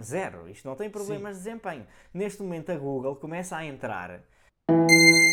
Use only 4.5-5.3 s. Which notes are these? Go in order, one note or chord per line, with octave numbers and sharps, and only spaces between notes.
E3
C7